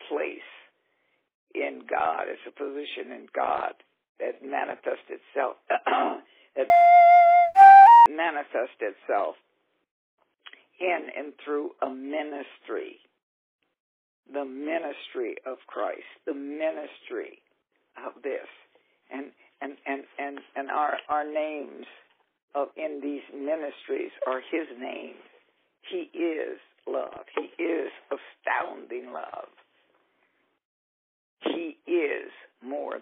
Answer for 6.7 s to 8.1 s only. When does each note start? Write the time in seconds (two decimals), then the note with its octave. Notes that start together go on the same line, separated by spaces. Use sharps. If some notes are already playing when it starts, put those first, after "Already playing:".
Already playing: F5
7.56 G5
7.86 A#5